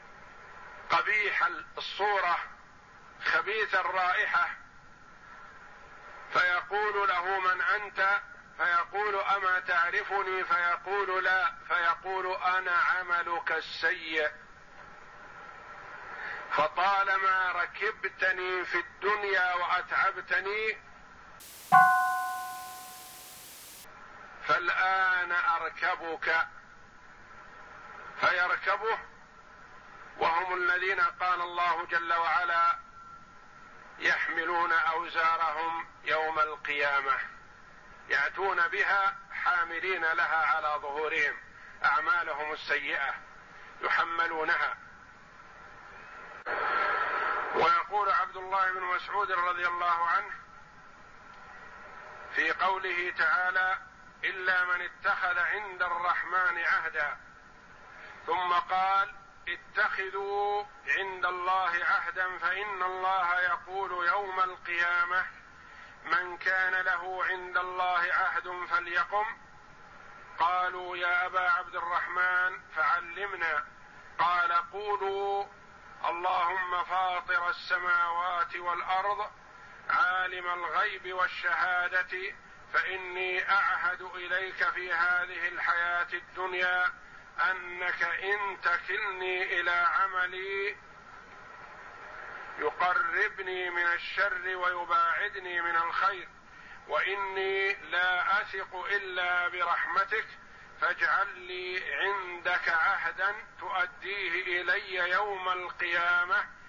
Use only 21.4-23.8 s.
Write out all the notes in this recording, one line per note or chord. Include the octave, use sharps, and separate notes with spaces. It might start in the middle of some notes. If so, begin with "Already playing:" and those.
F#5 G5 C6 C#6 F#6